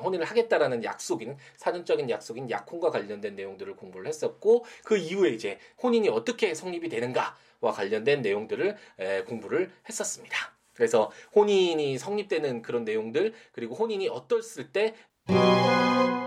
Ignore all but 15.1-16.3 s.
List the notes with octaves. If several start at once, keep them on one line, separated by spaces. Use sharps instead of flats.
B2 F#3 G4 B4 G#5 C6
B3 C5